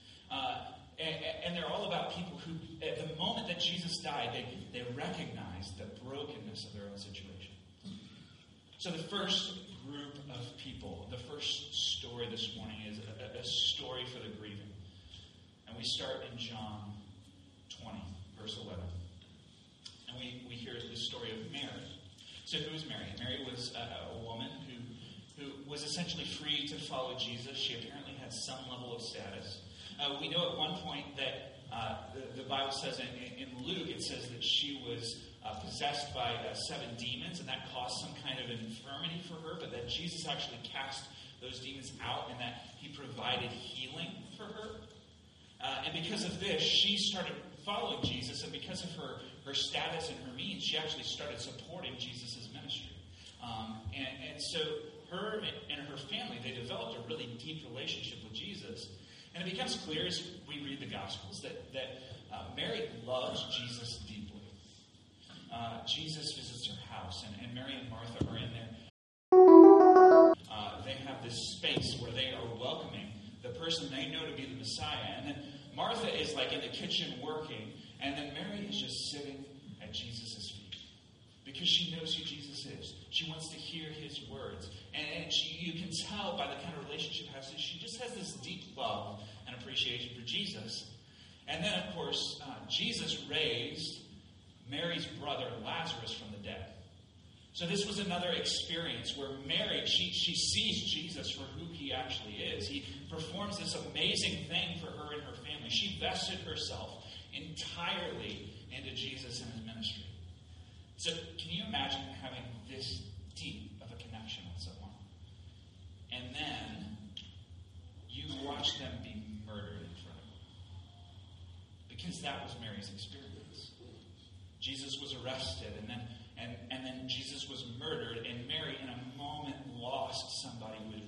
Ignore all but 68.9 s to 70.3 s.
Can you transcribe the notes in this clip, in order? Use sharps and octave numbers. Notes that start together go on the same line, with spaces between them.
F#4
E4
G4
F#4
F#4
E4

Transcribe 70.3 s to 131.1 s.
Uh, they have this space where they are welcoming the person they know to be the Messiah. And then Martha is like in the kitchen working, and then Mary is just sitting at Jesus' feet because she knows who Jesus is. She wants to hear his words. And, she, you can tell by the kind of relationship she has, she just has this deep love and appreciation for Jesus. And then, of course, uh, Jesus raised Mary's brother Lazarus from the dead. So this was another experience where Mary, she, she sees Jesus for who he actually is. He performs this amazing thing for her and her family. She vested herself entirely into Jesus and his ministry. So can you imagine having this deep of a connection with someone? And then you watch them be murdered in front of you. Because that was Mary's experience. Jesus was arrested and then and, and then Jesus was murdered, and Mary, in a moment, lost somebody who was